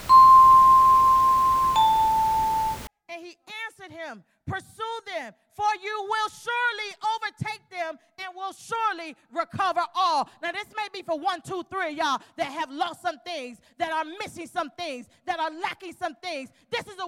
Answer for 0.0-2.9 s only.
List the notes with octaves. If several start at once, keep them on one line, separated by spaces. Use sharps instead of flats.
C6
A5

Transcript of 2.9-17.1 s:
And he answered him, Pursue them, for you will surely overtake them and will surely recover all. Now, this may be for one, two, three y'all that have lost some things, that are missing some things, that are lacking some things. This is a